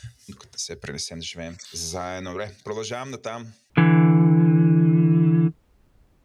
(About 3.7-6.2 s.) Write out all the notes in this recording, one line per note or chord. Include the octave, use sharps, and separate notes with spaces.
D3 E3